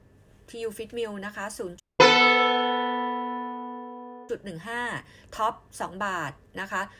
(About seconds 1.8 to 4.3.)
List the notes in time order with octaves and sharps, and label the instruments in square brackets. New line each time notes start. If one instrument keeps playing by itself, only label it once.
[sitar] B3 A4 B4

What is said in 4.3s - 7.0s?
0.15 ท็อป 2 บาทนะคะ